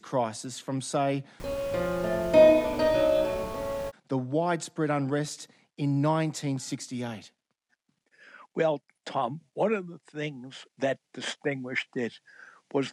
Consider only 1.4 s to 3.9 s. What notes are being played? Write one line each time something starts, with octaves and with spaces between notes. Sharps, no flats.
C#4
F3
A3
B3 D#4
D4
D#4
F#3
A3
C#4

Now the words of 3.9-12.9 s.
the widespread unrest in 1968? Well, Tom, one of the things that distinguished it was